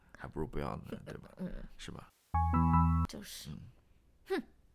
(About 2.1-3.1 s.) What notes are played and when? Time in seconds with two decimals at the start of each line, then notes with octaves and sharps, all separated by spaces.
2.34 E2 G#5 C#6
2.53 E3 B3 B5 E6
2.73 E2 B5 E6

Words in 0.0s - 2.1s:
还不如不要呢，对吧？嗯，是吧？